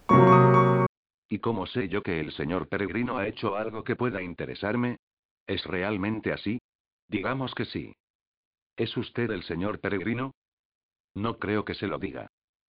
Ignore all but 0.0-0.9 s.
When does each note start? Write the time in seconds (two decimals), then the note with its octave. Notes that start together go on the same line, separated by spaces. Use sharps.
0.09 C3 F#3 A#3 C#6
0.27 C#6
0.32 D#6
0.54 C#6